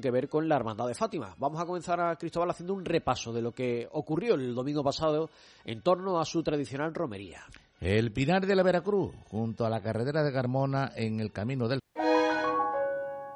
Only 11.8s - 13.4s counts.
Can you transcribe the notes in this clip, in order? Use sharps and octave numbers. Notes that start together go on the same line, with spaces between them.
D#4 B4 F#5 G#5
B5
F#6
C#6
G#5
C#5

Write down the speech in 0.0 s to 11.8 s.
que ver con la Hermandad de Fátima. Vamos a comenzar a Cristóbal haciendo un repaso de lo que ocurrió el domingo pasado en torno a su tradicional el Pinar de la Veracruz, junto a la carretera de Carmona en el Camino del